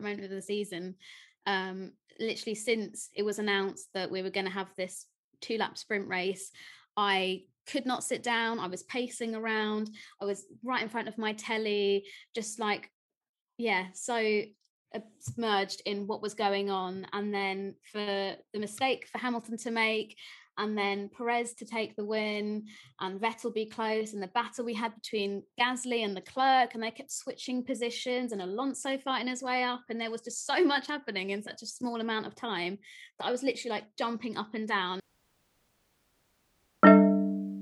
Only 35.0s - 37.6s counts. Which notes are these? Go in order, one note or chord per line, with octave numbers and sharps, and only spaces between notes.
G3 D4 A4 E5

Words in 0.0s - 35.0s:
moment of the season. Um, literally since it was announced that we were going to have this two lap sprint race, I could not sit down. I was pacing around. I was right in front of my telly, just like, yeah, so uh, submerged in what was going on. And then for the mistake for Hamilton to make, and then Perez to take the win, and Vettel be close, and the battle we had between Gasly and Leclerc, and they kept switching positions, and Alonso fighting his way up, and there was just so much happening in such a small amount of time that I was literally like jumping up and down